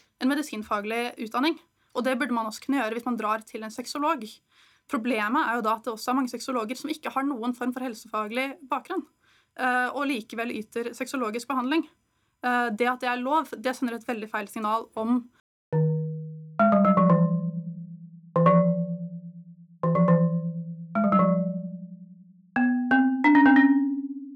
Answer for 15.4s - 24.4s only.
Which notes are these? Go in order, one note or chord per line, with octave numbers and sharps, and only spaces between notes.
D#3
G#3
G3
F#3
F3
E3
E3
F3
E3
F3
E3
G#3
G3
F#3
F3
B3
C4
D4
C#4
C4
C#4